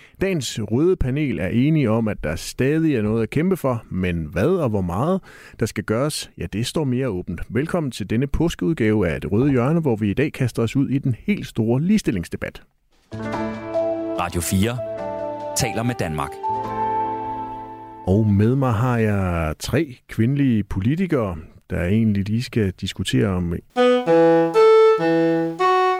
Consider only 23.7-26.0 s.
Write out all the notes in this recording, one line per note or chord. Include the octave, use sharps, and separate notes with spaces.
B3
E3
A4
E3
F#4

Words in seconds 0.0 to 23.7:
Dagens røde panel er enige om, at der stadig er noget at kæmpe for, men hvad og hvor meget der skal gøres, ja det står mere åbent. Velkommen til denne påskeudgave af Det Røde Hjørne, hvor vi i dag kaster os ud i den helt store ligestillingsdebat. Radio 4 taler med Danmark. Og med mig har jeg tre kvindelige politikere, der egentlig lige skal diskutere om,